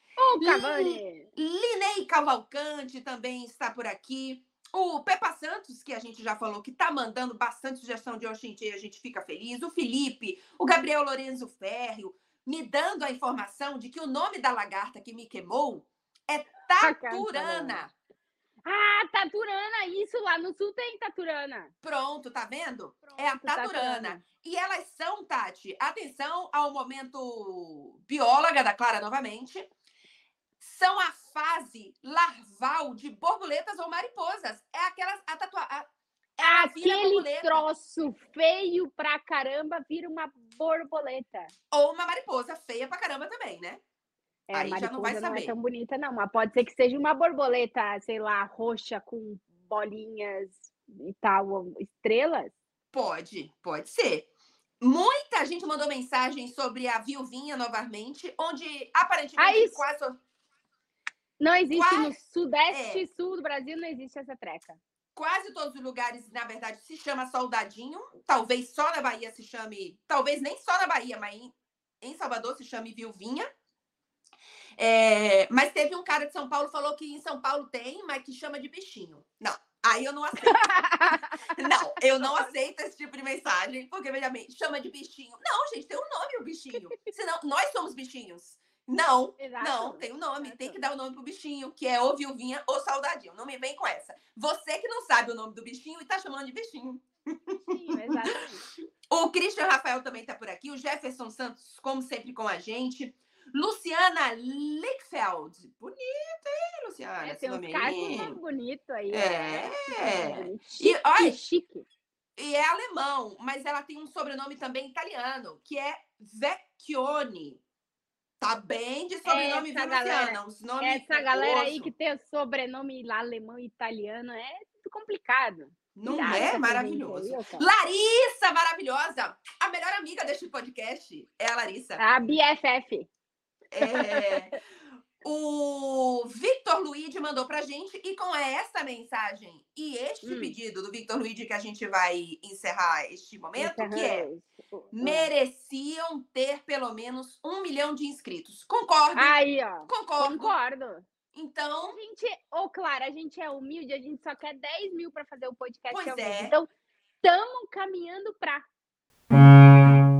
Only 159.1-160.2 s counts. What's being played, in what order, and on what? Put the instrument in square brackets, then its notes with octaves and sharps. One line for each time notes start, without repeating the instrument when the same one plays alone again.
[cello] C#3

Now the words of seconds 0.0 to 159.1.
Oh, Cavani! Linei Cavalcante também está por aqui. O Pepa Santos, que a gente já falou que está mandando bastante sugestão de Oxente, a gente fica feliz. O Felipe, o Gabriel Lorenzo Ferro, me dando a informação de que o nome da lagarta que me queimou é Taturana. Ah, Taturana, isso lá no sul tem Taturana. Pronto, tá vendo? Pronto, é a Taturana. Taturana. E elas são, Tati, atenção ao momento bióloga da Clara novamente. São a fase larval de borboletas ou mariposas. É aquelas. A tatua, a, é Aquele troço feio pra caramba vira uma borboleta. Ou uma mariposa feia pra caramba também, né? É, Aí já não vai saber. Não é tão bonita, não, mas pode ser que seja uma borboleta, sei lá, roxa com bolinhas e tal, estrelas? Pode, pode ser. Muita gente mandou mensagem sobre a viuvinha novamente, onde aparentemente ah, quase. Não existe quase... no sudeste e é. sul do Brasil, não existe essa treca. Quase todos os lugares, na verdade, se chama soldadinho. Talvez só na Bahia se chame. Talvez nem só na Bahia, mas em, em Salvador se chame viuvinha. É, mas teve um cara de São Paulo falou que em São Paulo tem, mas que chama de bichinho. Não, aí eu não aceito. não, eu não aceito esse tipo de mensagem, porque, veja bem, chama de bichinho. Não, gente, tem um nome o bichinho. Senão, nós somos bichinhos. Não, Exato. não, tem um nome. Exato. Tem que dar o um nome pro bichinho, que é ou viuvinha ou saudadinho. Não me vem com essa. Você que não sabe o nome do bichinho e tá chamando de bichinho. Sim, exatamente. o Christian Rafael também tá por aqui. O Jefferson Santos, como sempre, com a gente. Luciana Lickfeld. Bonito, hein, Luciana? É, tem uns casos bonito aí. É. é. Chique, e, olha, chique. E é alemão, mas ela tem um sobrenome também italiano, que é Vecchione. Tá bem de sobrenome, essa galera, Luciana? essa galera aí que tem o sobrenome lá, alemão e italiano é tudo complicado. Não é maravilhoso? Larissa, maravilhosa! A melhor amiga deste podcast é a Larissa. A BFF. É, o Victor Luigi mandou pra gente, e com essa mensagem e este hum. pedido do Victor Luigi que a gente vai encerrar este momento, que é mereciam ter pelo menos um milhão de inscritos. Concordo. Aí, ó. Concordo. Concordo. Então. A gente, ô, oh, Clara, a gente é humilde, a gente só quer 10 mil para fazer o podcast. Pois é. Então, estamos caminhando para